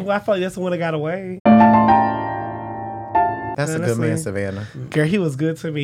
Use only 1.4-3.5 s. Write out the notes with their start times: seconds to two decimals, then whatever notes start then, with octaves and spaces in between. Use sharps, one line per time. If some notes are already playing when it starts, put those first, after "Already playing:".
1.45 A2 A3 D5 F5
1.60 F5 A5
1.73 A5 C6
1.88 G5 A#5
3.15 F5 A5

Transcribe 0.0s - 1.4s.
I feel like that's the one that got away.